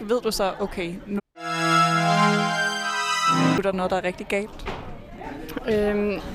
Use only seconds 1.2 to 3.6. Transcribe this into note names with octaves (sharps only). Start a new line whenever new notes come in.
E3 F5 E6 G#6
G#3 F5 G5 C6
G6
B5 D#6 E6
A#2 D3 E3 G3 C4 D#4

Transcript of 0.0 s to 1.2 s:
ved du så, okay, nu